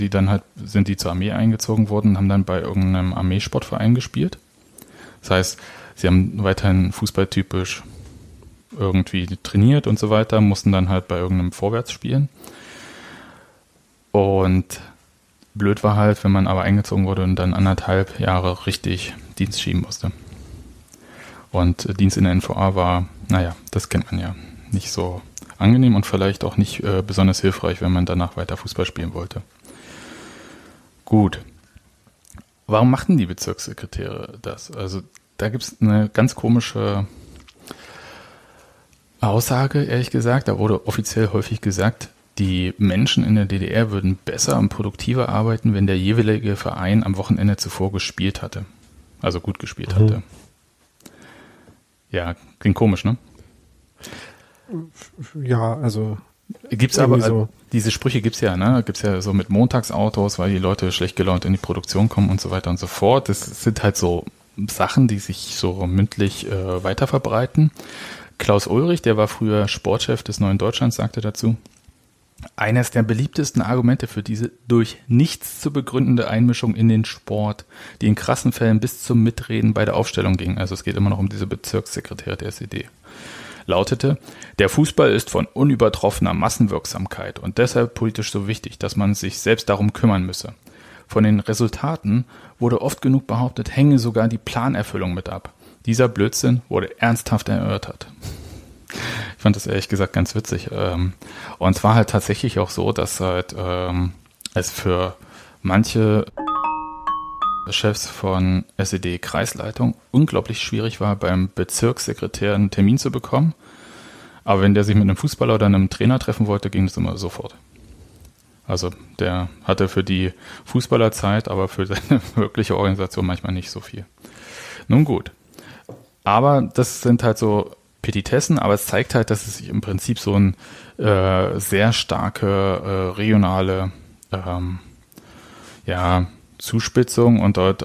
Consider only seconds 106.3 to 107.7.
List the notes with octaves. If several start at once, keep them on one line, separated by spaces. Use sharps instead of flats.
D#4 C#5
D#6
C#6
A#5
C#6
D#6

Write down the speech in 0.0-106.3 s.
die dann halt, sind die zur Armee eingezogen worden und haben dann bei irgendeinem Armeesportverein gespielt. Das heißt, sie haben weiterhin fußballtypisch irgendwie trainiert und so weiter, mussten dann halt bei irgendeinem Vorwärts spielen. Und blöd war halt, wenn man aber eingezogen wurde und dann anderthalb Jahre richtig Dienst schieben musste. Und Dienst in der NVA war, naja, das kennt man ja, nicht so angenehm und vielleicht auch nicht äh, besonders hilfreich, wenn man danach weiter Fußball spielen wollte. Gut. Warum machten die Bezirkssekretäre das? Also da gibt es eine ganz komische Aussage, ehrlich gesagt. Da wurde offiziell häufig gesagt, die Menschen in der DDR würden besser und produktiver arbeiten, wenn der jeweilige Verein am Wochenende zuvor gespielt hatte. Also gut gespielt mhm. hatte. Ja, klingt komisch, ne? Ja, also. Gibt's aber, so. diese Sprüche gibt's ja, ne? Gibt's ja so mit Montagsautos, weil die Leute schlecht gelaunt in die Produktion kommen und so weiter und so fort. Das sind halt so Sachen, die sich so mündlich äh, weiter verbreiten. Klaus Ulrich, der war früher Sportchef des Neuen Deutschlands, sagte dazu, eines der beliebtesten Argumente für diese durch nichts zu begründende Einmischung in den Sport, die in krassen Fällen bis zum Mitreden bei der Aufstellung ging, also es geht immer noch um diese Bezirkssekretäre der SED, lautete, der Fußball ist von unübertroffener Massenwirksamkeit und deshalb politisch so wichtig, dass man sich selbst darum kümmern müsse. Von den Resultaten wurde oft genug behauptet, hänge sogar die Planerfüllung mit ab. Dieser Blödsinn wurde ernsthaft erörtert. Ich fand das ehrlich gesagt ganz witzig. Ähm, und es war halt tatsächlich auch so, dass halt ähm, es für manche